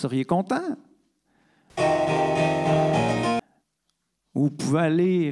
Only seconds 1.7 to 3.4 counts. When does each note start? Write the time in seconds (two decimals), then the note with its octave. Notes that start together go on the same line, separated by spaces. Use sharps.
1.78 F2 C3 D#3 F#4
2.07 F2 C3 D#3
2.36 F2 C3 D#3 D#4
2.64 F2 C3 D#3
2.93 A#1 A#2 F#3 C#4
3.09 D#4
3.23 A#2 F4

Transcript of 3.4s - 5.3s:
Ou vous pouvez aller